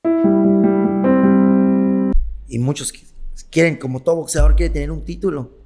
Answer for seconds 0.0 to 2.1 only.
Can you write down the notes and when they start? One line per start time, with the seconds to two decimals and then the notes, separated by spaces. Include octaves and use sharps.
0.05 E4
0.24 G3
0.44 G3
0.64 G3
0.84 G3
1.04 C4
1.23 G3